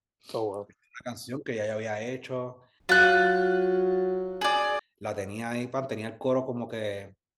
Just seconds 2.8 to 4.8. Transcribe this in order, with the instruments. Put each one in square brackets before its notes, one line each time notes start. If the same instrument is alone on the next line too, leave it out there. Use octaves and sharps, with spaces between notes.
[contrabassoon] F#3 [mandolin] F4 F#6
[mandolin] G#4 D5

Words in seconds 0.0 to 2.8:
Oh, wow. Una canción que ya había hecho,